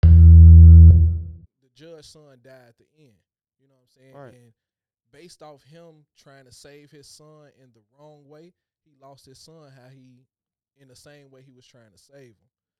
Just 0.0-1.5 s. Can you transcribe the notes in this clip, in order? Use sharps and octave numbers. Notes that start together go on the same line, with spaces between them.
E2